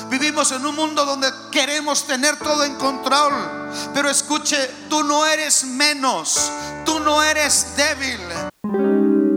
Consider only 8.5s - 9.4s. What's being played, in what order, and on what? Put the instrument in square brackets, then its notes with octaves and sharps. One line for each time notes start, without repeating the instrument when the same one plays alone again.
[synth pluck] G#3
G3
G4
C#4
D#4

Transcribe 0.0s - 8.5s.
Vivimos en un mundo donde queremos tener todo en control. Pero escuche, tú no eres menos, tú no eres débil.